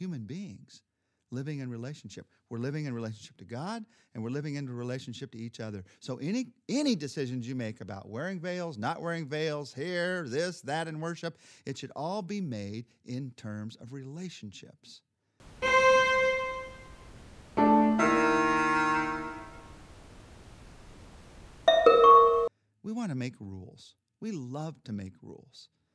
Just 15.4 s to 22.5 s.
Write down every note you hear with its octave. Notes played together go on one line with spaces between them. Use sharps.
C5
A3 D4
D#3 A#3 E4
E5
A#4
C#6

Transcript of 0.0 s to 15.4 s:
human beings living in relationship. We're living in relationship to God and we're living in relationship to each other. So any any decisions you make about wearing veils, not wearing veils, hair, this, that in worship, it should all be made in terms of relationships.